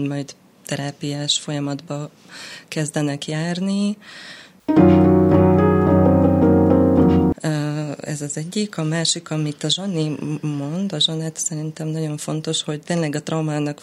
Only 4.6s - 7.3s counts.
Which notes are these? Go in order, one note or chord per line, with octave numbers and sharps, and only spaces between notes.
D#4
F#2 D#3 F#3 F4
F#4
F#2 D#3 F#3 F#4
G#4
F#2 D#3 F#3 D#4
C4
C4
F#2 D#3 F#3 A#3
C4
F2 D#3 F#3 A#3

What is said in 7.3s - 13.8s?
Ez az egyik. A másik, amit a Zsani mond, a Zsanett szerintem nagyon fontos, hogy tényleg a traumának